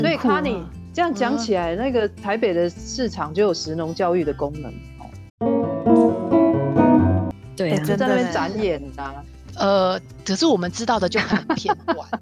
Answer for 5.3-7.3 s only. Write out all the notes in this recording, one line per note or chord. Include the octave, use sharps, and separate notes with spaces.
A#3 C#4
E3
A#3 E4
F#3
C#4 E4
C#3
E3 B3 D#4
F#2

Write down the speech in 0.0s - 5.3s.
所以卡尼这样讲起来，嗯、那个台北的市场就有食农教育的功能哦。